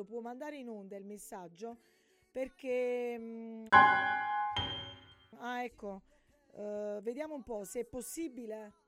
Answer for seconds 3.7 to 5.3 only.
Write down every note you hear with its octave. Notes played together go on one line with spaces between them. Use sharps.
G5 G#5 C6 F#6 G#6
G7